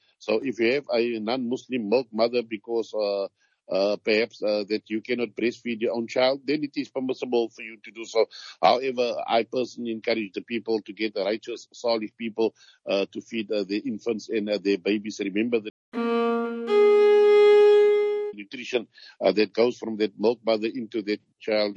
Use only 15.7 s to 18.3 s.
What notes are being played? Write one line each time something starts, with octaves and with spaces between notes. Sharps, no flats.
A#3
G#4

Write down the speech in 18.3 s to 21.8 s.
nutrition uh, that goes from that milk mother into that child,